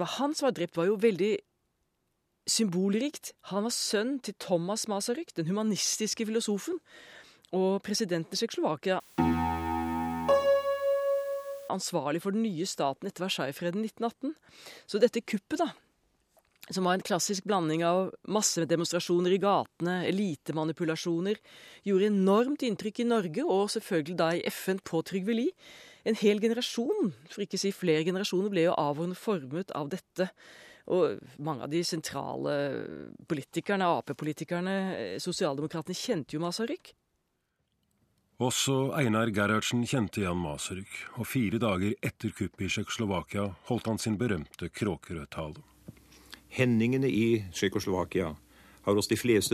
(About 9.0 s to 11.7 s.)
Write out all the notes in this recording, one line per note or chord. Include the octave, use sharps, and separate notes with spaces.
E2
C#5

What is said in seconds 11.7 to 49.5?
ansvarlig for den nye staten etter Versailles-freden 1918. Så dette kuppet, da, som var en klassisk blanding av massedemonstrasjoner i gatene, elitemanipulasjoner, gjorde enormt inntrykk i Norge, og selvfølgelig da i FN på Trygve Lie. En hel generasjon, for ikke å si flere generasjoner, ble jo avhårende formet av dette. Og mange av de sentrale politikerne, Ap-politikerne, sosialdemokratene, kjente jo Masaryk. Også Einar Gerhardsen kjente Jan Masaryk, og fire dager etter kuppet i Tsjekkoslovakia holdt han sin berømte Kråkerød-tale. Hendingene i Tsjekkoslovakia har hos de fleste